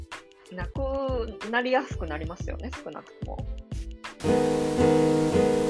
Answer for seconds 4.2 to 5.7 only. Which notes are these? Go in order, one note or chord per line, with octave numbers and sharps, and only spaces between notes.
D#3 G#3 B3
D#3 G#3 B3
D#3 G#3 B3